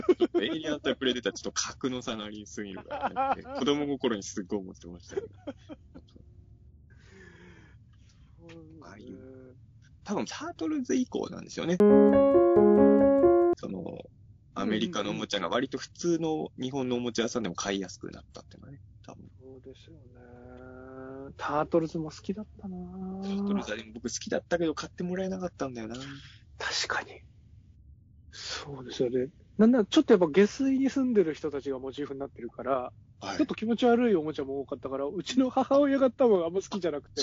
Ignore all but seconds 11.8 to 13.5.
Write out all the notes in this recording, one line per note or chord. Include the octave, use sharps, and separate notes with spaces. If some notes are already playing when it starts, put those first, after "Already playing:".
Already playing: G#3
C#4
C#5
F4
G#3
C#4
C#5
F4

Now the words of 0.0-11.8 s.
エイリアン対プレデターちょっと格の差がありすぎるからね。子供心にすっごい思ってましたけど。ああいう多分、タートルズ以降なんですよね。